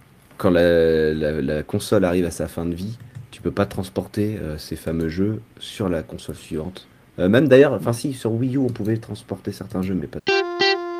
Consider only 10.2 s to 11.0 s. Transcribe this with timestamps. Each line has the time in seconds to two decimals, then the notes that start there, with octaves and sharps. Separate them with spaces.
10.28 F4 G4
10.61 G4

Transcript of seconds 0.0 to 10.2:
quand la, la- la console arrive à sa fin de vie, tu peux pas transporter euh, ces fameux jeux sur la console suivante. Euh, même d'ailleurs, enfin si, sur Wii U on pouvait transporter certains jeux, mais pas